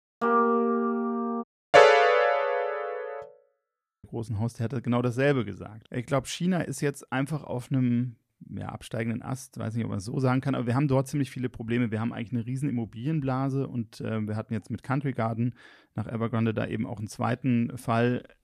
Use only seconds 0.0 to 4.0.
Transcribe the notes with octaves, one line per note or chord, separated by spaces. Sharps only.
A#3 G4
G#4 A4 B4 C#5 D5 F5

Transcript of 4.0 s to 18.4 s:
großen Haus. Der hat genau dasselbe gesagt. Ich glaube, China ist jetzt einfach auf einem ja, absteigenden Ast, weiß nicht, ob man es so sagen kann, aber wir haben dort ziemlich viele Probleme. Wir haben eigentlich eine riesen Immobilienblase und äh, wir hatten jetzt mit Country Garden nach Evergrande da eben auch einen zweiten Fall.